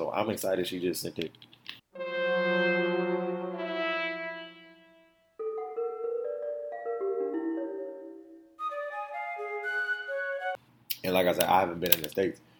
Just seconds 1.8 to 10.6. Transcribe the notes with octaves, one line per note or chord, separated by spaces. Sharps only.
F3 F#3 C5
E4
A4
F#5
A#4
B4
D5
D5
F5
A#4
G4
D4
E4
C#5
D#6
D5
G#5
F5
G#4
F#6
C#5
F#5